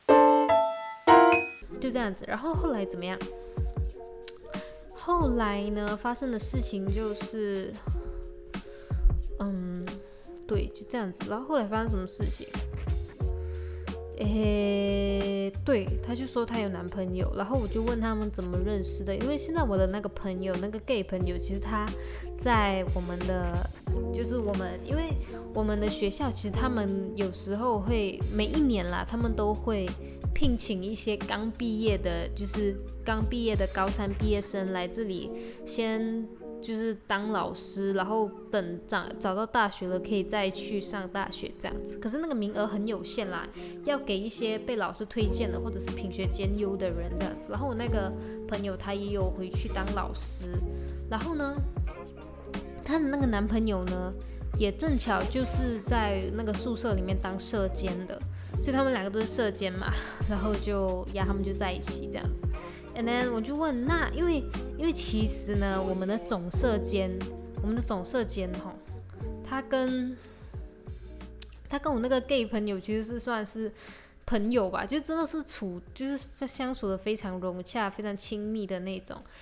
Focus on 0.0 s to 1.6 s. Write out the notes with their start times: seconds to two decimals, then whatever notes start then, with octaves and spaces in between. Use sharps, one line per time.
0.09 D4 A4 C5
0.49 E5 A5
1.07 E4 F4 A#4 F#5 A#5 C6
1.32 D#7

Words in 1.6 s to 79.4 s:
就这样子，然后后来怎么样？后来呢，发生的事情就是。嗯，对，就这样子。然后后来发生什么事情？诶，对，他就说他有男朋友。然后我就问他们怎么认识的，因为现在我的那个朋友，那个 gay 朋友，其实他 在我们的，就是我们，因为我们的学校，其实他们有时候会每一年啦，他们都会聘请一些刚毕业的，就是刚毕业的高三毕业生来这里先。就是当老师，然后等找找到大学了，可以再去上大学这样子。可是那个名额很有限啦，要给一些被老师推荐的或者是品学兼优的人这样子。然后我那个朋友他也有回去当老师，然后呢，她的那个男朋友呢，也正巧就是在那个宿舍里面当舍监的，所以他们两个都是舍监嘛，然后就呀，他们就在一起这样子。And then 我就问，那因为 因为其实呢，我们的总社监，我们的总社监哈，他跟 他跟我那个 gay 朋友其实是算是 朋友吧，就真的是处就是相处的非常融洽、非常亲密的那种。